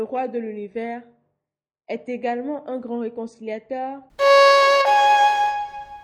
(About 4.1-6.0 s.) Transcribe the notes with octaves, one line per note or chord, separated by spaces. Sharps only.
C#5
G#5